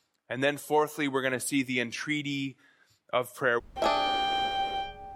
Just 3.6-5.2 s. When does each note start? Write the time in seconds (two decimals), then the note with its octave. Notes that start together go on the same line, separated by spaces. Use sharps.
3.82 D4 G#4 E5 G5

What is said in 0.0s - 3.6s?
And then fourthly, we're going to see the entreaty of prayer.